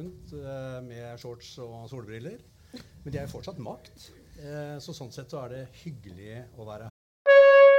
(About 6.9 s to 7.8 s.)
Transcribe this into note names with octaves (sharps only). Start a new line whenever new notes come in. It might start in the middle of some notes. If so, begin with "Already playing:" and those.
C#5